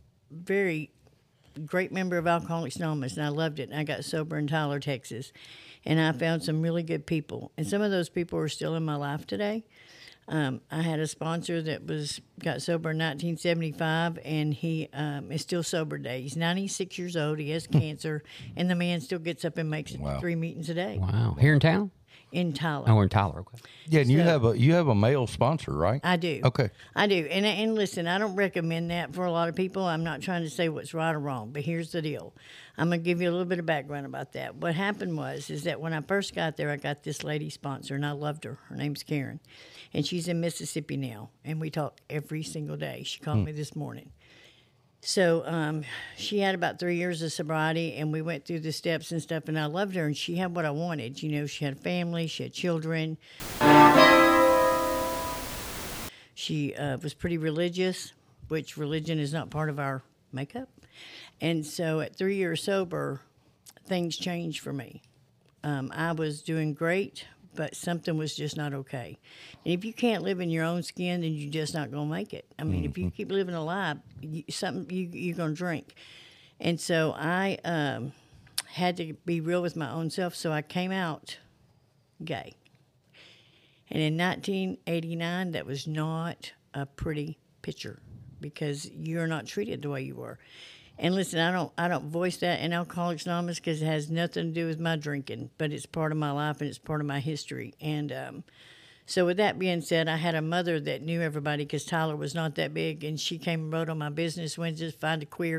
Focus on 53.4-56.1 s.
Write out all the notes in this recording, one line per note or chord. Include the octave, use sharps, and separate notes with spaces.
A#2 D3 G3
C4 E4 D#5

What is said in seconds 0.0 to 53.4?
very great member of Alcoholics Anonymous. And I loved it. And I got sober in Tyler, Texas. And I found some really good people. And some of those people are still in my life today. Um, I had a sponsor that was got sober in 1975, and he um, is still sober today. He's 96 years old. He has cancer, and the man still gets up and makes it Wow. three meetings a day Wow. Here in town? in Tyler. Oh, in Tyler. Okay. Yeah, and you have a you have a male sponsor, right? I do. Okay. I do. And and listen, I don't recommend that for a lot of people. I'm not trying to say what's right or wrong, but here's the deal. I'm gonna give you a little bit of background about that. What happened was is that when I first got there, I got this lady sponsor, and I loved her. Her name's Karen, and she's in Mississippi now, and we talk every single day. She called me this morning. So um, she had about three years of sobriety, and we went through the steps and stuff. And I loved her, and she had what I wanted. You know, she had a family, she had children,